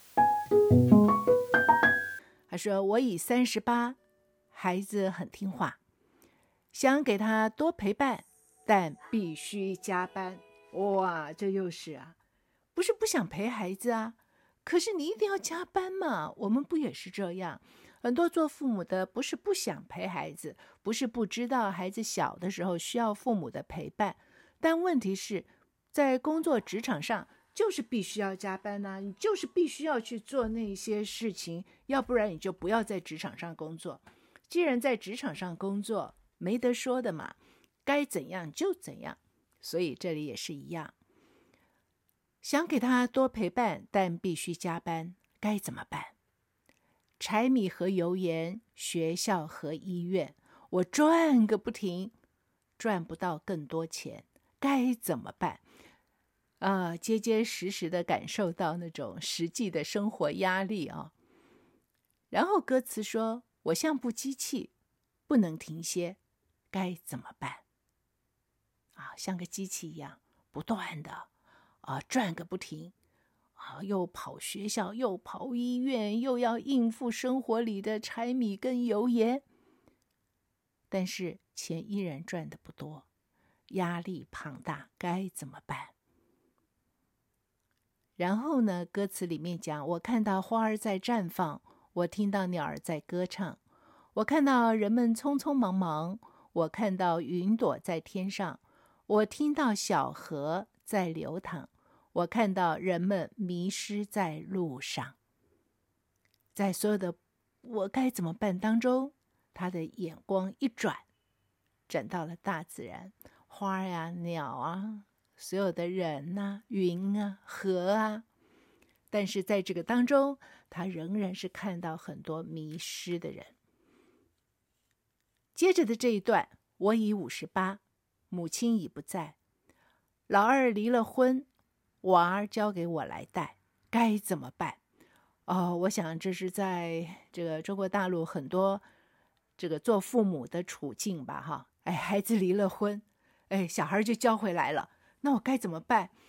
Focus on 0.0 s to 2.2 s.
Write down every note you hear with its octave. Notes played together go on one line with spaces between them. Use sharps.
G#5
G#4
B2
G#3
C#6
B4
G6
A#5
G#6